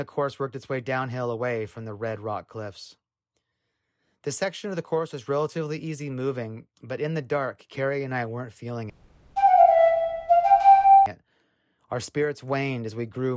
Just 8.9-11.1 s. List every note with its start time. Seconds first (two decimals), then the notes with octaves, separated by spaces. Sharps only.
9.36 G5
9.46 F#5
9.56 F5
9.67 E5
10.28 F5
10.44 G5
10.59 G5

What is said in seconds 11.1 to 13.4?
it. Our spirits waned as we grew